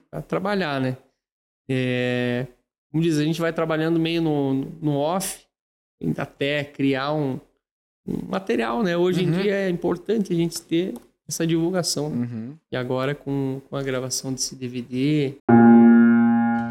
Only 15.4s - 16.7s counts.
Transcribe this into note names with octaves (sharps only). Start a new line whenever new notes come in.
A#2